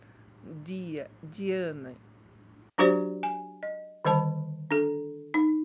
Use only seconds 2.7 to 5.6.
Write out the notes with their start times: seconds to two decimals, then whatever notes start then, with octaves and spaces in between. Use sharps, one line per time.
2.78 F#3 D4 F#4 G4 C5 D5
3.23 G#5
3.63 D#5
4.05 D3 D#3 G3 C5 A5
4.71 D4 A4
5.34 D#4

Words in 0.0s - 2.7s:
Dia, Diana.